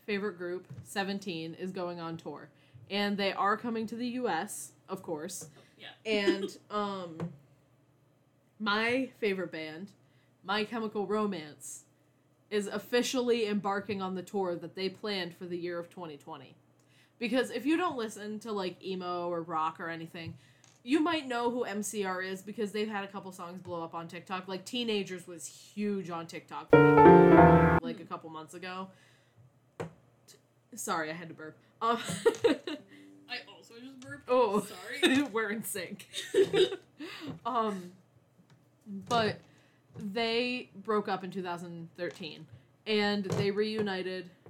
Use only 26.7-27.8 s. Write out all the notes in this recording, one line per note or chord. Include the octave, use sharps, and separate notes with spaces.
D3 A#4
A4
F3 G4
E4
E2 F4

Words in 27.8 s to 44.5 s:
like a couple months ago. T- Sorry, I had to burp. Um, I also just burped. oh, Sorry. we're in sync. um, but they broke up in 2013 and they reunited